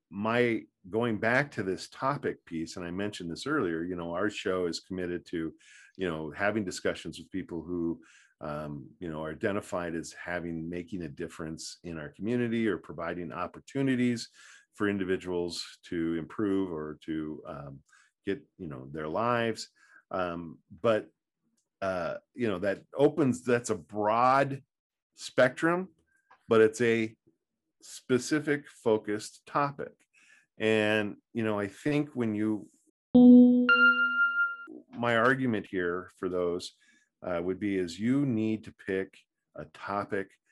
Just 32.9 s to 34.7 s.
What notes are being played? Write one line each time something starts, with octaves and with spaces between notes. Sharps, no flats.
B3
F6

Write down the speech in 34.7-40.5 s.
my argument here for those uh, would be is you need to pick a topic